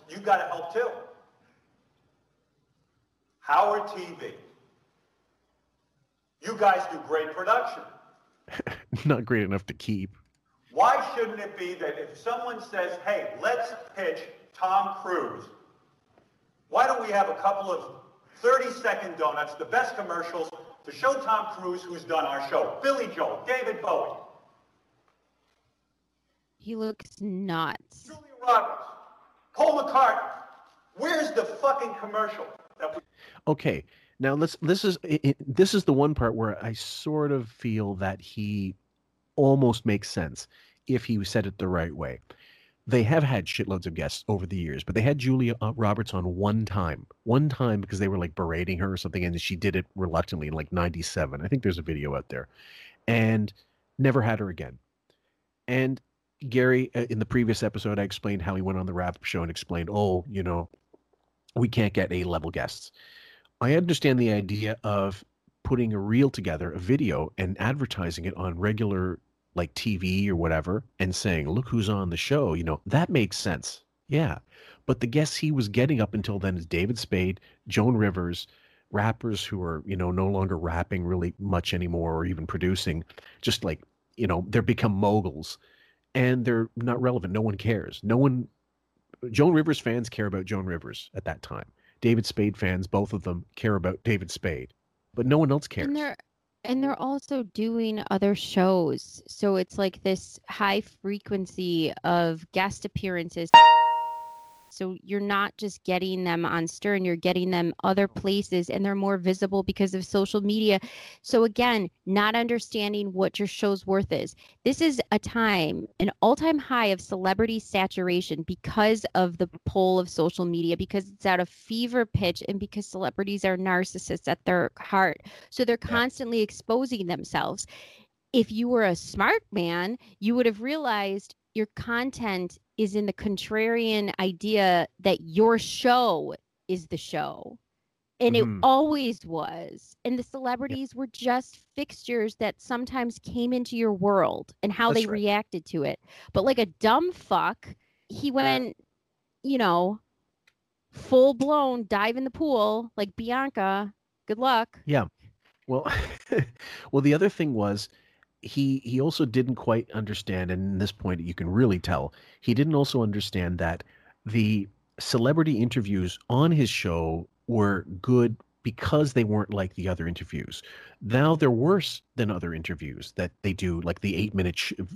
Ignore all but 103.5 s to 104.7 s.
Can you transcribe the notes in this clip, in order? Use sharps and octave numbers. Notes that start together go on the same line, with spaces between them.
A#5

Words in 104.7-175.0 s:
So you're not just getting them on Stern, you're getting them other places and they're more visible because of social media. So again, not understanding what your show's worth is. This is a time, an all-time high of celebrity saturation because of the pull of social media, because it's at a fever pitch and because celebrities are narcissists at their heart. So they're constantly exposing themselves if you were a smart man, you would have realized your content is in the contrarian idea that your show is the show. And Mhm. it always was. And the celebrities were just fixtures that sometimes came into your world and how That's they right. reacted to it. But like a dumb fuck, he went, you know, full blown dive in the pool like Bianca. Good luck. Yeah. Well, well, the other thing was he he also didn't quite understand, and in this point you can really tell he didn't also understand that the celebrity interviews on his show were good because they weren't like the other interviews. Now they're worse than other interviews that they do, like the eight minute sh-